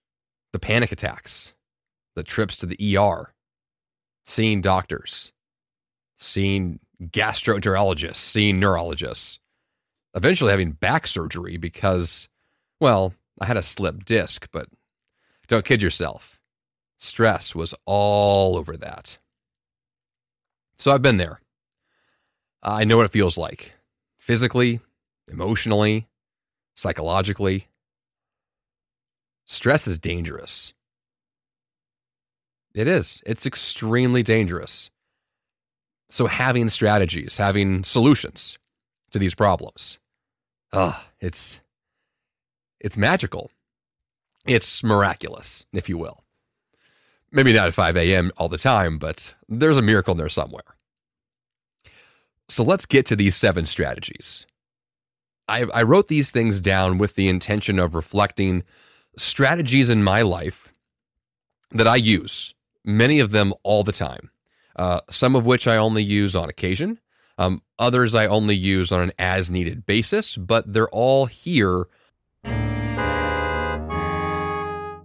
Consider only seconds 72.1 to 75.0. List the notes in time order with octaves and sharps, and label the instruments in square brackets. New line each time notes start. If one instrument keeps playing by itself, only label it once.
[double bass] C#2 A2 [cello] A#3 D4
[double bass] D#2 [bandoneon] G#4 B4 C5
[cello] F2 D#3 [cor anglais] G#4 [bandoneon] C#6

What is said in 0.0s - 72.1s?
the panic attacks, the trips to the ER, seeing doctors, seeing gastroenterologists, seeing neurologists, eventually having back surgery because, well, I had a slip disc, but don't kid yourself. Stress was all over that. So I've been there. I know what it feels like physically, emotionally, psychologically. Stress is dangerous. It is. It's extremely dangerous. So, having strategies, having solutions to these problems, ah, oh, it's it's magical. It's miraculous, if you will. Maybe not at 5 a.m. all the time, but there's a miracle in there somewhere. So let's get to these seven strategies. I, I wrote these things down with the intention of reflecting strategies in my life that I use, many of them all the time, uh, some of which I only use on occasion, um, others I only use on an as needed basis, but they're all here